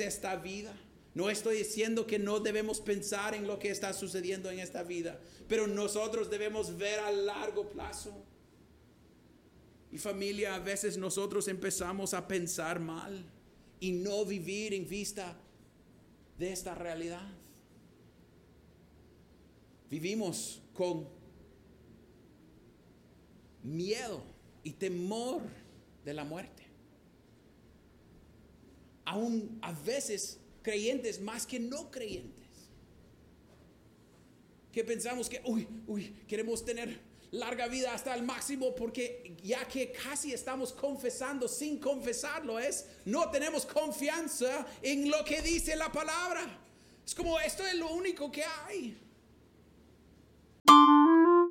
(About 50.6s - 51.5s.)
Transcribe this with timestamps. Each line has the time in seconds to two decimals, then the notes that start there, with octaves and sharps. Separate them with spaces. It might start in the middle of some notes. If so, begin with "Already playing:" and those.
50.68 D4 C6 D6
50.86 D4
51.06 E4
51.25 F4